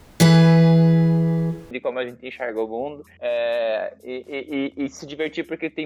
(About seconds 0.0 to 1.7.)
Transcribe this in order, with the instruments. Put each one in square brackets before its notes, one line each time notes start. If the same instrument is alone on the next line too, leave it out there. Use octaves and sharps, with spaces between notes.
[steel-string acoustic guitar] E3 G#4 B4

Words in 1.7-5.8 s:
de como a gente enxerga o mundo é, e, e, e, se divertir, porque tem